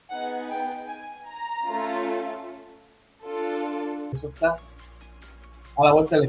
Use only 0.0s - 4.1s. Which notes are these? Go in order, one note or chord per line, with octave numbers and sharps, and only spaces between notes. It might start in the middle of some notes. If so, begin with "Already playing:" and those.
B3 D#4 G#4 F#5
G5
G#5
A#5
A3 C#4 F4 A4
D4 F4 A4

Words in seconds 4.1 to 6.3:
eso está a la vuelta del